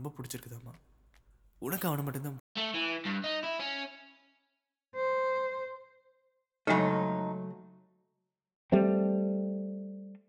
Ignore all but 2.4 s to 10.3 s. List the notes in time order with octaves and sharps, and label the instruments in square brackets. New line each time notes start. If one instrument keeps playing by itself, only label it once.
[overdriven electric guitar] A3
E3
G2
D#4
E4
C#4
[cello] C5
[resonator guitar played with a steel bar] F2 D#4 [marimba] C#3 G#3 [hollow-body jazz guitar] F#3 A3
[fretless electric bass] G3 A3 C4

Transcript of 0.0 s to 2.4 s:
ரொம்ப பிடிச்சிருக்குதாம்மா. உனக்கு அவனை மட்டும்தான்